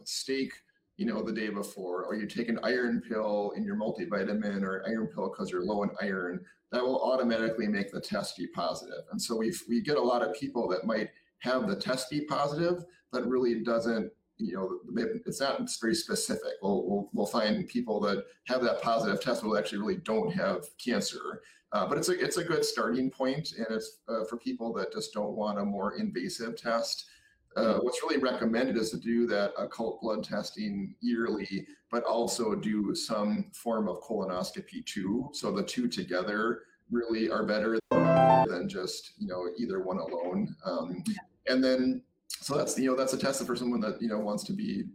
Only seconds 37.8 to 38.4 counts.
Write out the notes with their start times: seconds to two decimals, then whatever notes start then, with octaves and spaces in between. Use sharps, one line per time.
37.91 C3 E3 C5
38.04 E5
38.16 G5
38.29 A5